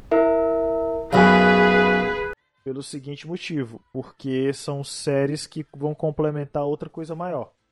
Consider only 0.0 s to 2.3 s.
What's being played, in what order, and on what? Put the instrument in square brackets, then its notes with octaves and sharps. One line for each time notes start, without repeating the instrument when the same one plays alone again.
[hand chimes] E4 A#4 E5
[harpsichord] B1 F#2 [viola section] G#4 B4 [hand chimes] F5 G#5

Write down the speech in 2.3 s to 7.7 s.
pelo seguinte motivo. Porque são séries que vão complementar outra coisa maior.